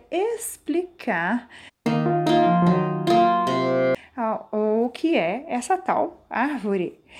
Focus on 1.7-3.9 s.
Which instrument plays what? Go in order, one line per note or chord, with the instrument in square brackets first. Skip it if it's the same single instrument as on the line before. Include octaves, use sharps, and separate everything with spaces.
[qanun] D#3 [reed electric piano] A#3
[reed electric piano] F4
[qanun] A#3 F4 [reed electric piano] D#4
[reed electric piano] F3
F3
[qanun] D#3 [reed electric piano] F#3
[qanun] A#3 F4
C3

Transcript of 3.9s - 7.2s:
uh, o que é essa tal árvore.